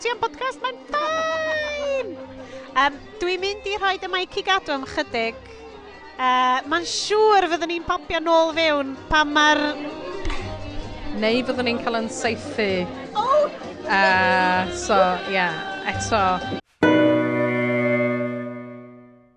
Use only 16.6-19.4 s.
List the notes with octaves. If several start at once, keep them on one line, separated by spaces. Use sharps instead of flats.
B2 D#4 B4 D5